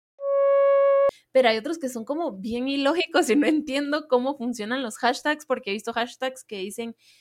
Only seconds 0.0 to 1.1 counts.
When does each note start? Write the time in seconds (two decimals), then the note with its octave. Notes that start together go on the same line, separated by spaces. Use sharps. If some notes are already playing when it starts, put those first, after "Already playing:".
0.21 C#5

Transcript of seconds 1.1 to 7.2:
Pero hay otros que son como bien ilógicos y no entiendo cómo funcionan los hashtags porque he visto hashtags que dicen